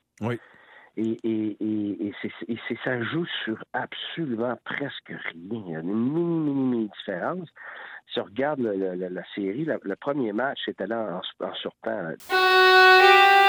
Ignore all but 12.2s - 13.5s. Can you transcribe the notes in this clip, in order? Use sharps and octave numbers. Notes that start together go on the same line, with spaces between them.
F#4
G4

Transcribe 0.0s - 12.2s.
Oui. Et, et, et, et ça joue sur absolument presque rien. Il y a une mini, mini, mini différence. Si on regarde la série, le premier match, c'était là en, en surtemps.